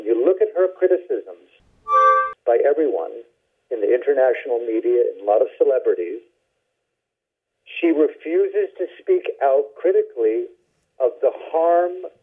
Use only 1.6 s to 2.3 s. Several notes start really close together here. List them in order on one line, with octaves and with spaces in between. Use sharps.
A4 D6 C5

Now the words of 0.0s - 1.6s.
you look at her criticisms